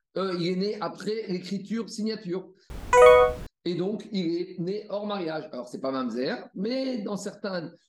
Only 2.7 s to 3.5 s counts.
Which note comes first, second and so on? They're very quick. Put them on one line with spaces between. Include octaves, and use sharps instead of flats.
B4 F#5 D#5 C#6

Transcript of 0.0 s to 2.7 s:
Euh, il est né après l'écriture, signature.